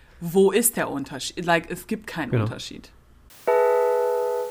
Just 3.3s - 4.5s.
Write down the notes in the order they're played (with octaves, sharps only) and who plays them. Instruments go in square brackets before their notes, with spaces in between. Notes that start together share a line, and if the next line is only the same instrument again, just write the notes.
[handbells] G#4 B4 E5 A5